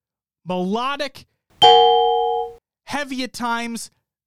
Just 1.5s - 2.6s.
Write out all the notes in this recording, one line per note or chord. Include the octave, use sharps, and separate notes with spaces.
A#4 F#5 G#5 G7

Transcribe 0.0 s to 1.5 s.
Melodic,